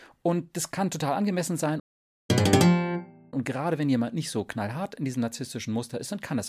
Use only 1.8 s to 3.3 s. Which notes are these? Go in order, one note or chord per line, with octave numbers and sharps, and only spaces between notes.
B2
G#2
G2
C3
F3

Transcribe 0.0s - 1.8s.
Und das kann total angemessen sein.